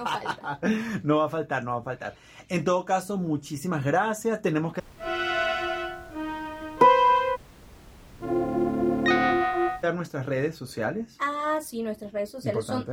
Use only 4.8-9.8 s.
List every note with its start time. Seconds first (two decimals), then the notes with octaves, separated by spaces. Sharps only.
5.02 F4 E5 F#5
6.15 D#4
6.81 B4 C5
8.22 D2 A2 C4 F4
9.06 F#5 D#6 A#6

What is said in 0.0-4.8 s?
falta. no va a faltar, no va a faltar. En todo caso, muchísimas gracias. Tenemos que